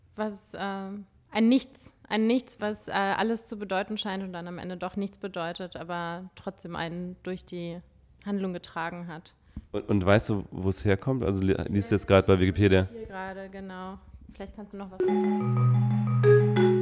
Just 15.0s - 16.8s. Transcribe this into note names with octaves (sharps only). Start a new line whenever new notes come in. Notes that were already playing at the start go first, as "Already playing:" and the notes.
Already playing: F#4
G#3
G#3
B2
B2
G#3
G#3
B2
B2 G#4
G#3
G#3 F#4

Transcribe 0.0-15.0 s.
was äh, ein Nichts, ein Nichts, was äh, alles zu bedeuten scheint und dann am Ende doch nichts bedeutet, aber trotzdem einen durch die Handlung getragen hat. Und, und weißt du, wo es herkommt? Also liest du jetzt gerade bei Wikipedia? Hier gerade, genau. Vielleicht kannst du noch was.